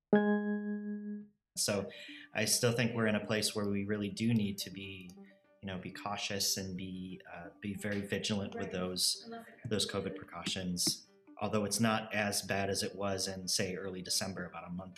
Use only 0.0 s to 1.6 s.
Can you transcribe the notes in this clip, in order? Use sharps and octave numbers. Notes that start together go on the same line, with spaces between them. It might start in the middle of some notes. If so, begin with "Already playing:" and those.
G#3 G#6